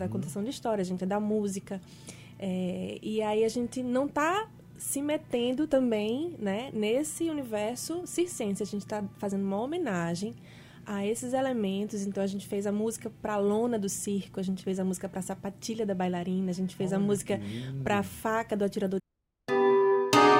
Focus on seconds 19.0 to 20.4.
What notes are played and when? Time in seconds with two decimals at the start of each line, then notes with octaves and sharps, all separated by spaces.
19.48 B3 G4
20.13 D4 D#4 F#4 G#4 D5 C7